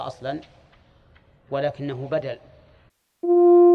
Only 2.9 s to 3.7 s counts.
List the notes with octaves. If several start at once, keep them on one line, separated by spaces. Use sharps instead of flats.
F4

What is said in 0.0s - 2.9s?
أصلا ولكنه بدل.